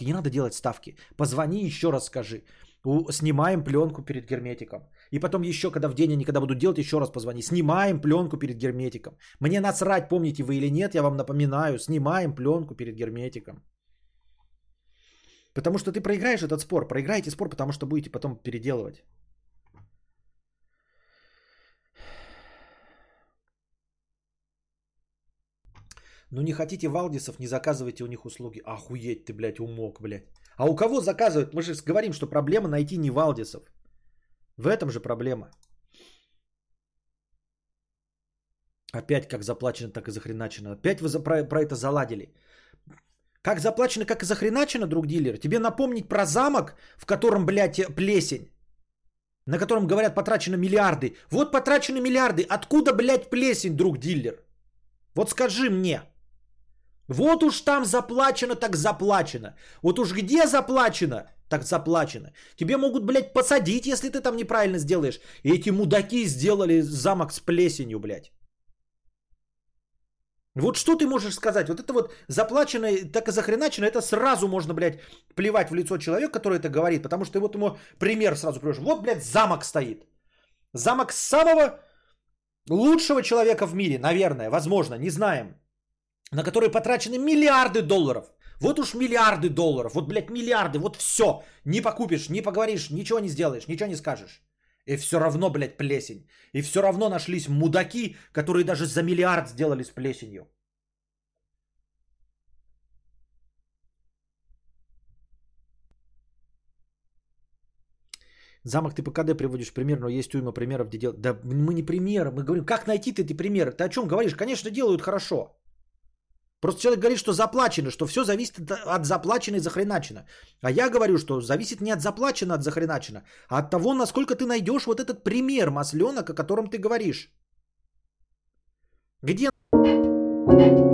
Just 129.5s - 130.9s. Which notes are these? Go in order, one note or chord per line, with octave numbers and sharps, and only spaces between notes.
A#3 D#4 A#4 C#5
C#3 F3 C4 F#4 C#5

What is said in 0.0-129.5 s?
Не надо делать ставки. Позвони, еще раз скажи. У- Снимаем пленку перед герметиком. И потом еще, когда в день они когда буду делать, еще раз позвони. Снимаем пленку перед герметиком. Мне насрать, помните вы или нет, я вам напоминаю. Снимаем пленку перед герметиком. Потому что ты проиграешь этот спор. Проиграете спор, потому что будете потом переделывать. Ну не хотите Валдисов, не заказывайте у них услуги. Охуеть ты, блядь, умок, блядь. А у кого заказывают? Мы же говорим, что проблема найти не Валдисов. В этом же проблема. Опять как заплачено, так и захреначено. Опять вы за, про, про это заладили. Как заплачено, как и захреначено, друг дилер. Тебе напомнить про замок, в котором, блядь, плесень. На котором, говорят, потрачено миллиарды. Вот потрачены миллиарды. Откуда, блядь, плесень, друг дилер? Вот скажи мне. Вот уж там заплачено, так заплачено. Вот уж где заплачено, так заплачено. Тебе могут, блядь, посадить, если ты там неправильно сделаешь. И эти мудаки сделали замок с плесенью, блядь. Вот что ты можешь сказать? Вот это вот заплачено, так и захреначено, это сразу можно, блядь, плевать в лицо человека, который это говорит, потому что вот ему пример сразу приводишь. Вот, блядь, замок стоит. Замок самого лучшего человека в мире, наверное, возможно, не знаем, на который потрачены миллиарды долларов. Вот уж миллиарды долларов, вот, блядь, миллиарды, вот все. Не покупишь, не поговоришь, ничего не сделаешь, ничего не скажешь. И все равно, блядь, плесень. И все равно нашлись мудаки, которые даже за миллиард сделали с плесенью. Замок ты по КД приводишь пример, но есть уйма примеров, где делают... Да мы не примеры, мы говорим, как найти-то эти примеры? Ты о чем говоришь? Конечно, делают хорошо. Просто человек говорит, что заплачено, что все зависит от, заплачено и захреначено. А я говорю, что зависит не от заплачено, от захреначено, а от того, насколько ты найдешь вот этот пример масленок, о котором ты говоришь. Где